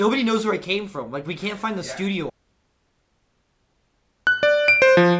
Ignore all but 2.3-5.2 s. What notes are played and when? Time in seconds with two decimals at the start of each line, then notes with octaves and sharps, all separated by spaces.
4.27 F#6
4.43 D5
4.68 D7
4.82 C5
4.97 F3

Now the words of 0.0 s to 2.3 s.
nobody knows where it came from. Like we can't find the Yeah. studio